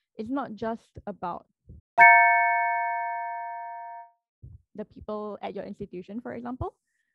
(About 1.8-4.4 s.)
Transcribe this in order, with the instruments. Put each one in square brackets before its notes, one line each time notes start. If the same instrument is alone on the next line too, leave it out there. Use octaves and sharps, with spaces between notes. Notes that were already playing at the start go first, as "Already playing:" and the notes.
[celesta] F5 A#5 G6 A6 C#7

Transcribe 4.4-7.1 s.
the people at your institution, for example.